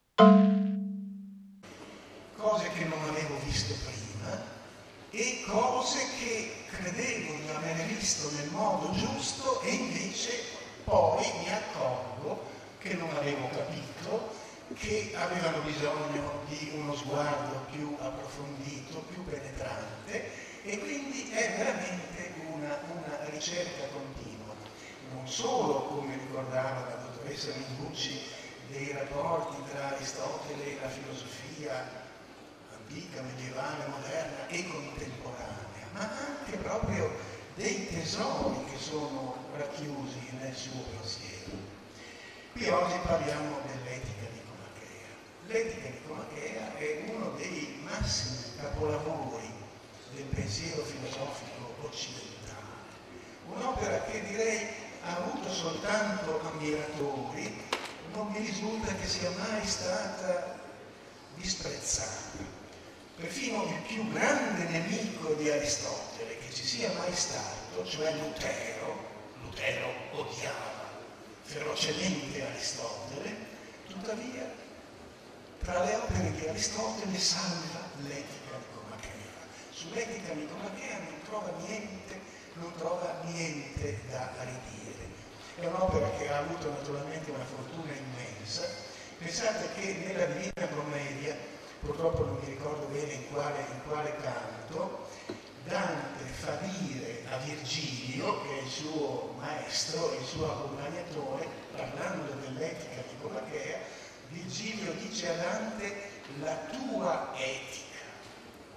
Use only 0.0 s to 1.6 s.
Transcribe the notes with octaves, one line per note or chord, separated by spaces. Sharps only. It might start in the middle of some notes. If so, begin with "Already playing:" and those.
G3 A3 A4 C6